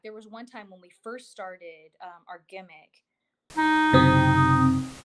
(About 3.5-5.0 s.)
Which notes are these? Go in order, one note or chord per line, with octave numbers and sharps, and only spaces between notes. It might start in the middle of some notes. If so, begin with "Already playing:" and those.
D#4
F#1 C3 C4 D#6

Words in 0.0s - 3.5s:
There was one time when we first started um, our gimmick.